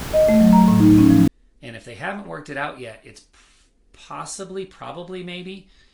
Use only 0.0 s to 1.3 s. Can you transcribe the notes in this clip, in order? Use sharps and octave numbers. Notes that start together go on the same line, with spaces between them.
D#5
A3
F#3
A#5
A2
D#4
C#4
F3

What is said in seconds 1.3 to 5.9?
And if they haven't worked it out yet, it's possibly, probably, maybe